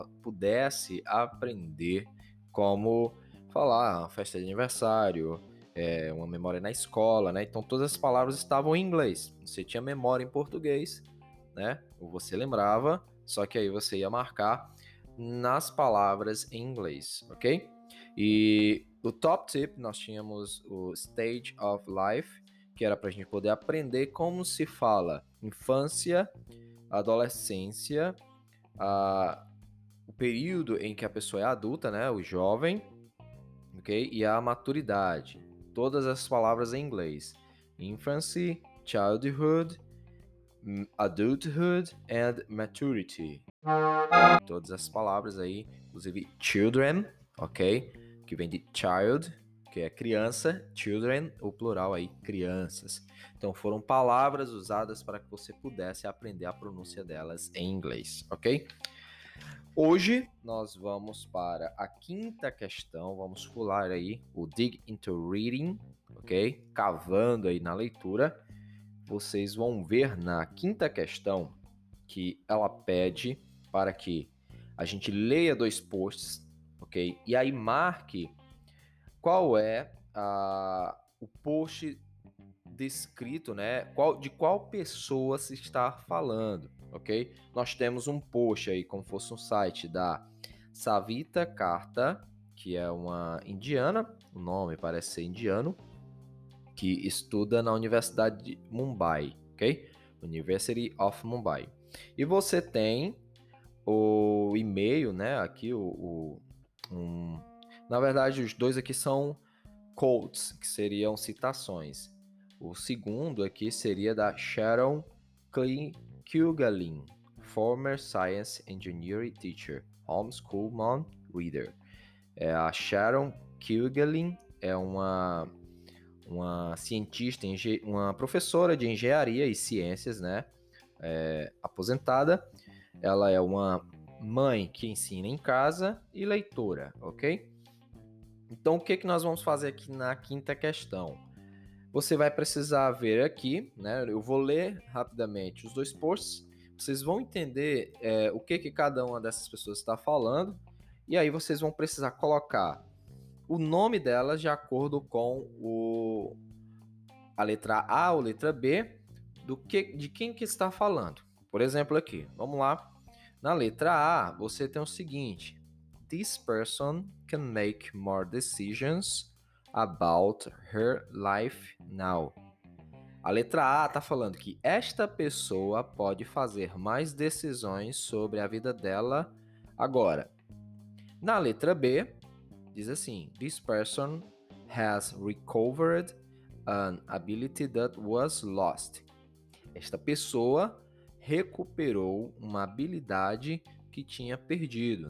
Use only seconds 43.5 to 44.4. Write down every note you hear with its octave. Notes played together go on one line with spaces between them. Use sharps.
D#3
E2 F3 F5 G#5 D#6